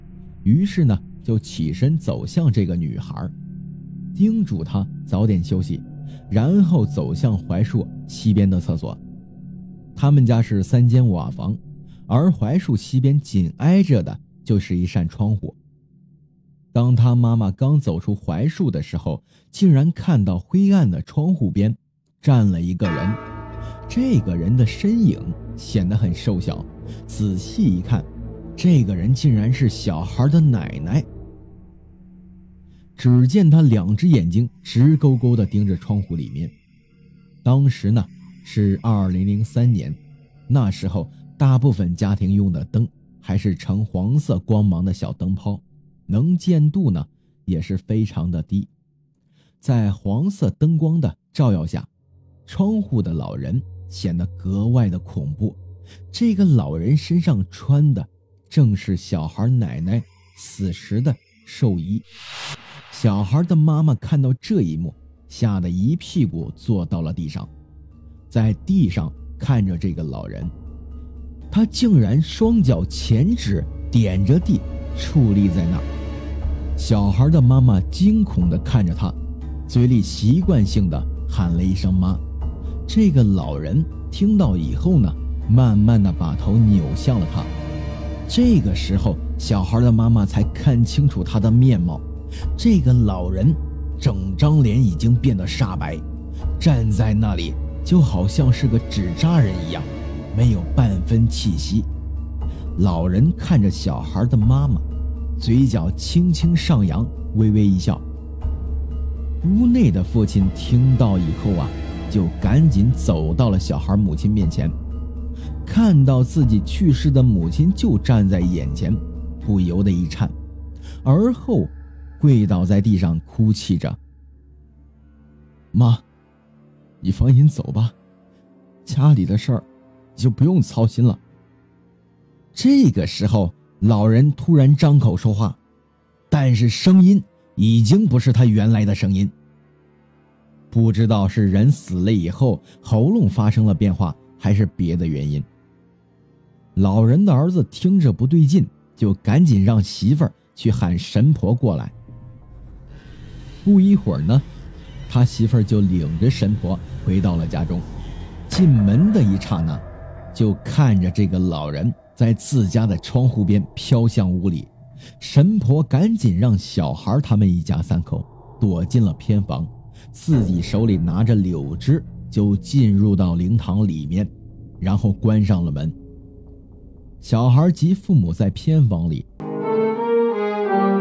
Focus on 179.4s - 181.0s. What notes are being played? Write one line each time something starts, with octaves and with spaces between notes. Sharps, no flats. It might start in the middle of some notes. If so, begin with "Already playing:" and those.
Already playing: C3 D#3 G#3
A3 A4
A#3 A#4
G#3 G#4
F3 G3 A#3 G4